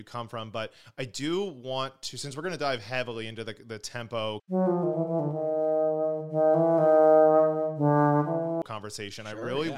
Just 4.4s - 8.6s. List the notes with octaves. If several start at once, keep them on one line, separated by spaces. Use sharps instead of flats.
F#3
F3
D#3
E3
E3
D3
D#3
D#3
E3
D#3
D3
E3